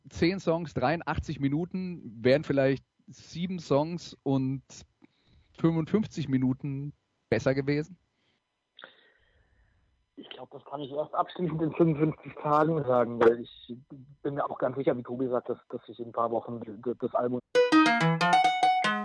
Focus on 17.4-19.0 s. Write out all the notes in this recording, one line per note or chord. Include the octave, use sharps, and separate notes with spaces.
B4
D#4
A#3
E3
F3
F#5
F#5
F#5
G#3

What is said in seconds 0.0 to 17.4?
zehn Songs, 83 Minuten, wären vielleicht sieben Songs und 55 Minuten besser gewesen? Ich glaube, das kann ich erst abschließend in 55 Tagen sagen, weil ich bin mir auch ganz sicher, wie Tobi sagt, dass, dass ich in ein paar Wochen das Album